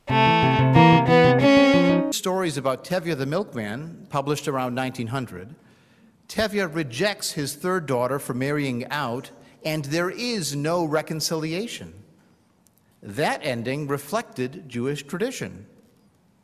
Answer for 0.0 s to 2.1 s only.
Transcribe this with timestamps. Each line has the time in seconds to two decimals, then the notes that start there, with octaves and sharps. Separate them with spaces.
0.10 C3 A3
0.26 E3
0.43 C3
0.59 C3
0.75 E3 A#3
0.92 C3
1.08 E3 B3
1.24 C3
1.41 A3 C#4
1.57 C4
1.74 F3
1.89 D#4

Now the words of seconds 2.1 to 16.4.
stories about Tevye the milkman, published around 1900, Tevye rejects his third daughter for marrying out, and there is no reconciliation. That ending reflected Jewish tradition.